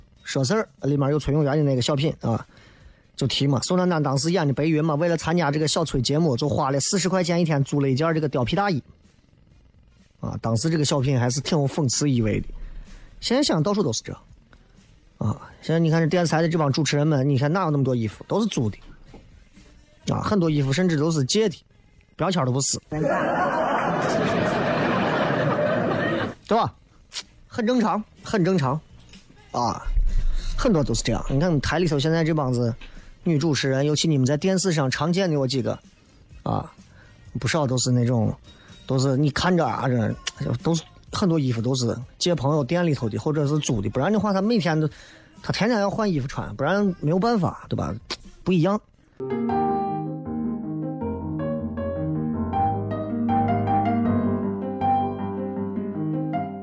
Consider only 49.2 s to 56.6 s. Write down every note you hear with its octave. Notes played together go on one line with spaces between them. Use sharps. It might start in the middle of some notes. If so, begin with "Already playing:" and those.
Already playing: C3
A#3 G#4
D#2 G4
G#3
D#3
C4
D#2
G#3
D#3
C4
F1 A#4
D#3
D#2 C#5
F1
F1 C#5
D#3
D#2
F1
G#1 G5
G3
G#2 D#5
A#3
G#1 G5
G3 F5
G#2 G5
A#3 F5
G1 D#5
G3
G2
C4
G1 G5
G3
G2
C4
G2
G#3
D#3
C4
G2 F5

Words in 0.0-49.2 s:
说事儿，里面有崔永元的那个小品啊，就提嘛，宋丹丹当时演的白云嘛，为了参加这个小崔节目，就花了四十块钱一天租了一件这个貂皮大衣。啊，当时这个小品还是挺有讽刺意味的。现在想到处都是这，啊，现在你看这电视台的这帮主持人们，你看哪有那么多衣服，都是租的，啊，很多衣服甚至都是借的，标签都不是，对吧？很正常，很正常，啊，很多都是这样。你看台里头现在这帮子女主持人，尤其你们在电视上常见的有几个，啊，不少都是那种。都是你看着啊，这都是很多衣服都是借朋友店里头的，或者是租的，不然的话他每天都他天天要换衣服穿，不然没有办法，对吧？不一样。